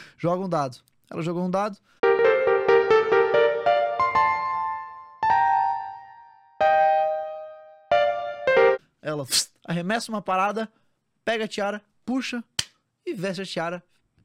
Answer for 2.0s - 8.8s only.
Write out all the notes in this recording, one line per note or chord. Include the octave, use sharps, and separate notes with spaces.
G4 A#4
A#4
A4 C5
G4 A#4
G4 A#4
A4
G4 A#4
A#4 D5
D5 F5
C6
A5 C6
A5
G5 A#5
D#5 G5
D5 F5
C5
G4 A#4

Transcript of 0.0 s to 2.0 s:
Joga um dado." Ela jogou um dado,